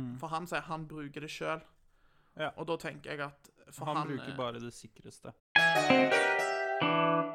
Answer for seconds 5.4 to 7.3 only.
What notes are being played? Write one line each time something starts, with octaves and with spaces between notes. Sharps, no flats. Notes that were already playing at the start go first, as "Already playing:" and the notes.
E3 E5 G#5
D3 F#4 D#5
C4
G4 A#4 B4 C#5
E5
E3 D4